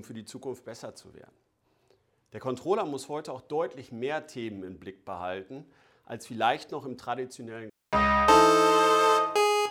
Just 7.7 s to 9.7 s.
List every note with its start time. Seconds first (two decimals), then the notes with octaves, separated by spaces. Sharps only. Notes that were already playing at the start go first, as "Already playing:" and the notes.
7.93 C#2 D#5
8.28 E3 D#4 A4 C5 A5
9.36 G#4